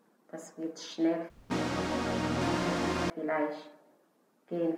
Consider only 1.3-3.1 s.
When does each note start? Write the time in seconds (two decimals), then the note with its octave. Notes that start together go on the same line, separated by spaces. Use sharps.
1.50 E2 B2 F#3 A#3 C#4 D#4
2.41 F3 F4